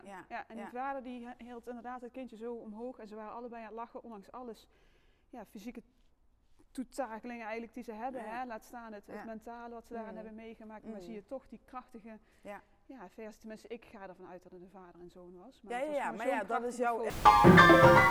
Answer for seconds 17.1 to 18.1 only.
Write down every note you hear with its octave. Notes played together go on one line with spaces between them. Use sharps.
G#5 A#5 C6 D6
G1 E2 F#3
C6 D6 G6 A6 C7
E4 C5
C#2 C5 A#5 F6
A#5 C#6 B6